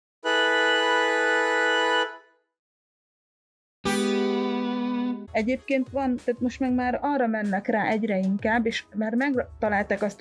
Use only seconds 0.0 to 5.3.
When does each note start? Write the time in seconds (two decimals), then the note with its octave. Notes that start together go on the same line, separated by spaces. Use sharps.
0.25 E4 G#4 A4 B4 B5 F#6
3.85 G#3 B3 G4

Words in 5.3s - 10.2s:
Egyébként van, tehát most meg már arra mennek rá egyre inkább, és már megtalálták azt